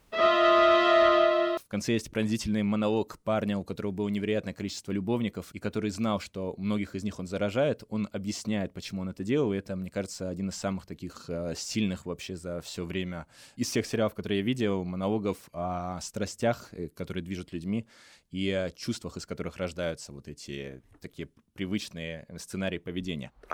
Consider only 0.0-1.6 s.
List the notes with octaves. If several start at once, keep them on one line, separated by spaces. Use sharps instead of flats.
F4 D#5 E5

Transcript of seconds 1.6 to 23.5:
В конце есть пронзительный монолог парня, у которого было невероятное количество любовников, и который знал, что многих из них он заражает. Он объясняет, почему он это делал, и это, мне кажется, один из самых таких э, сильных вообще за все время из всех сериалов, которые я видел, монологов о страстях, э, которые движут людьми, и о чувствах, из которых рождаются вот эти такие привычные сценарии поведения.